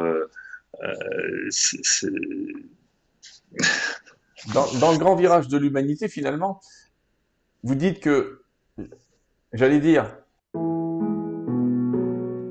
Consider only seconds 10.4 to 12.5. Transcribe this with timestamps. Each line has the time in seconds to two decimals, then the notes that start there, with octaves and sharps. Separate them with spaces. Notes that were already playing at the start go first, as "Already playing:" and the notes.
10.54 E3
11.00 G#3
11.47 B2
11.93 F#3